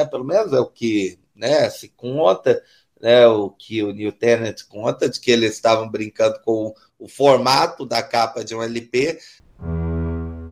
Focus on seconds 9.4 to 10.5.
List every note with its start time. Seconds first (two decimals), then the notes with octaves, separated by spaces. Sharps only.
9.62 E2